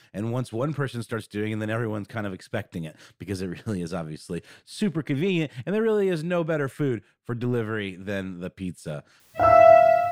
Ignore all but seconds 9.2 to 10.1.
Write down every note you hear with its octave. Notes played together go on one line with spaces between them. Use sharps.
E5 F5 E6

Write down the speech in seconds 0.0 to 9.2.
And once one person starts doing it, then everyone's kind of expecting it because it really is obviously super convenient. And there really is no better food for delivery than the pizza.